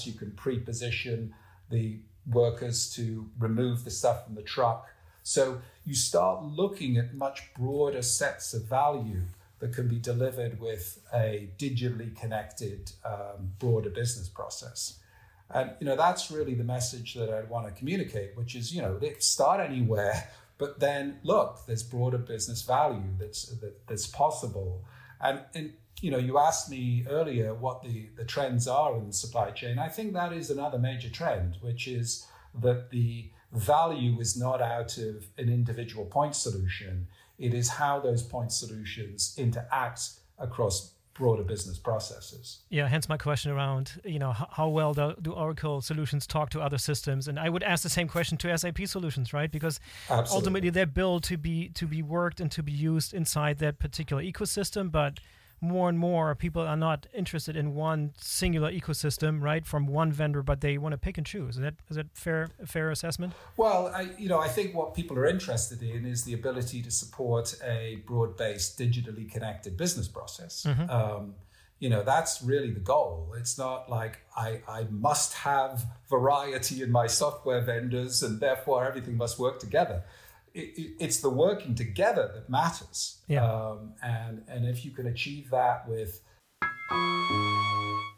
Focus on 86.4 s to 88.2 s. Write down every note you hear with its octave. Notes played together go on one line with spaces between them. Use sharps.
E6 G#6 C7
F3 B5 C#6 D#6
G#2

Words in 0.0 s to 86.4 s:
You can pre position the workers to remove the stuff from the truck. So you start looking at much broader sets of value that can be delivered with a digitally connected, um, broader business process. And you know that's really the message that I want to communicate, which is you know start anywhere, but then look, there's broader business value that's that, that's possible. And and you know you asked me earlier what the the trends are in the supply chain. I think that is another major trend, which is that the value is not out of an individual point solution. It is how those point solutions interact across broader business processes. Yeah, hence my question around, you know, how, how well do, do, Oracle solutions talk to other systems? And I would ask the same question to SAP solutions, right? Because Absolutely. ultimately they're built to be to be worked and to be used inside that particular ecosystem, but more and more people are not interested in one singular ecosystem, right, from one vendor, but they want to pick and choose. Is that is that fair a fair assessment? Well, I, you know, I think what people are interested in is the ability to support a broad-based, digitally connected business process. Mm-hmm. Um, you know, that's really the goal. It's not like I, I must have variety in my software vendors and therefore everything must work together it, it's the working together that matters. Yeah. Um, and and if you can achieve that with